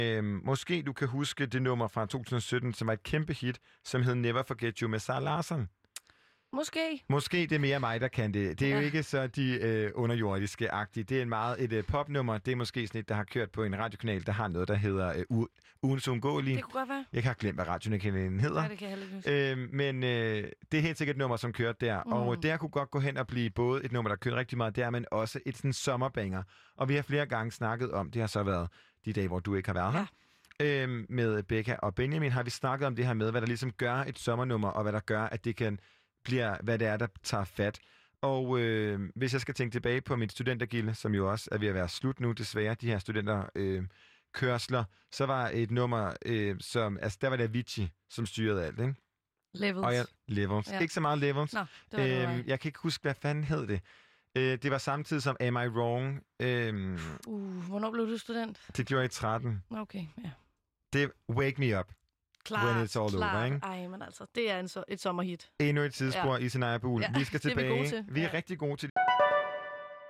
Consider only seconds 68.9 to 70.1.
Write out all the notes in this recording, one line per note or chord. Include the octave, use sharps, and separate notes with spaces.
F#5
B5
D5
D5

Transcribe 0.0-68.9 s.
øh, måske du kan huske det nummer fra 2017, som var et kæmpe hit, som hed Never Forget You med Sarah Larsen. Måske. Måske det er mere mig, der kan det. Det er ja. jo Ja. ikke så de øh, underjordiske-agtige. Det er en meget et øh, popnummer. Det er måske sådan et, der har kørt på en radiokanal, der har noget, der hedder øh, U- Ugens Ungåelige. Det kunne godt være. Jeg har glemt, hvad radiokanalen hedder. Nej, det kan jeg ikke. Øh, men øh, det er helt sikkert et nummer, som kørte der. Mm. Og det her kunne godt gå hen og blive både et nummer, der kørte rigtig meget der, men også et sådan sommerbanger. Og vi har flere gange snakket om, det har så været de dage, hvor du ikke har været her. Øhm, med Becca og Benjamin har vi snakket om det her med, hvad der ligesom gør et sommernummer, og hvad der gør, at det kan bliver, hvad det er, der tager fat. Og øh, hvis jeg skal tænke tilbage på mit studentergilde, som jo også er ved at være slut nu, desværre, de her studenter øh, kørsler, så var et nummer, øh, som, altså der var det Avicii, som styrede alt, ikke? Levels. Og jeg, levels. Ja. Ikke så meget levels. Nå, det var det, var. jeg kan ikke huske, hvad fanden hed det. Øh, det var samtidig som Am I Wrong. Øh, Uh, hvornår blev du student? det gjorde jeg i 13. Okay, ja. Det Wake Me Up. Klart, When it's all klart. over, ikke? Ej, men altså, det er en så, et sommerhit. Endnu et sidespor Ja. i Sinaya Buhl. Ja, Vi skal det er vi tilbage. gode til. Vi er Ja. rigtig gode til